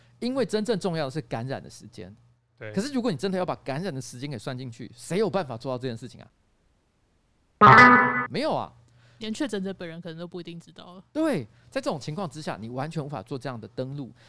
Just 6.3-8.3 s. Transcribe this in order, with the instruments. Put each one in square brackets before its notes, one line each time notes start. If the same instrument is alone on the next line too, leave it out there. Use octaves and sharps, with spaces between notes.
[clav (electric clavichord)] G#3
C3
A3
B3